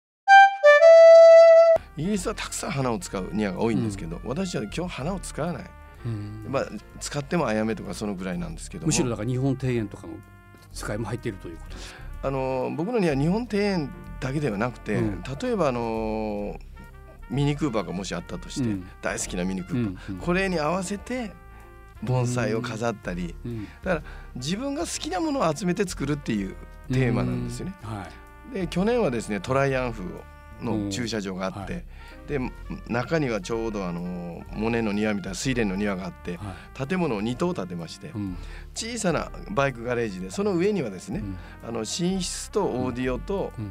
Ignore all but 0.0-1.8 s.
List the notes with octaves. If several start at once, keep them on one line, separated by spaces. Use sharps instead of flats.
G5
D5
E5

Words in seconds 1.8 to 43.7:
い。イギリスはたくさん花を使う庭が多いんですけど、私は今日花を使わない、うん。まあ、使ってもあやめとかそのぐらいなんですけども。むしろだから日本庭園とかの使いも入っているということですか？あの僕の庭は日本庭園だけではなくて、うん。例えばあのミニクーパーがもしあったとして、うん。大好きなミニクーパー、うんうん。これに合わせて盆栽を飾ったり、うん。だから自分が好きなものを集めて作るっていうテーマなんですよね。うん。はい。で去年はですねトライアン風の駐車場があって、はい。で中にはちょうどあのモネの庭みたいな睡蓮の庭があって、はい。建物を2棟建てまして、うん。小さなバイクガレージでその上にはですね、うん。あの寝室とオーディオと、うん。